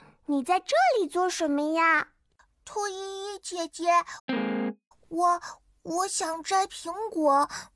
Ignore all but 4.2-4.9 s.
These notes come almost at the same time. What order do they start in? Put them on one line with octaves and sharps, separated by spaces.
C4 A#3 G#3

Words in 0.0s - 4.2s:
你在这里做什么呀？兔依依姐姐，